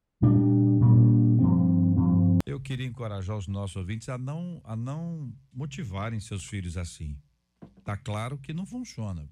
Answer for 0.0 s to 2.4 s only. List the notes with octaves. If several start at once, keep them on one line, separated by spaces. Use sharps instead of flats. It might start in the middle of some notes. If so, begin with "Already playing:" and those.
A#2 G3 D4
A#2 G3 D4
G2 F3 C4
G2 F3 C4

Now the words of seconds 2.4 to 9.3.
Eu queria encorajar os nossos ouvintes a não, a não motivarem seus filhos assim. Tá claro que não funciona.